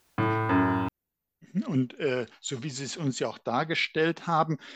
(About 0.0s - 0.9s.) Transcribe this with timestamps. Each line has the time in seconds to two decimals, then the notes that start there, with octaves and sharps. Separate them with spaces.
0.18 A2
0.49 F#2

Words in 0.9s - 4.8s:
Und äh, so wie Sie es uns ja auch dargestellt haben,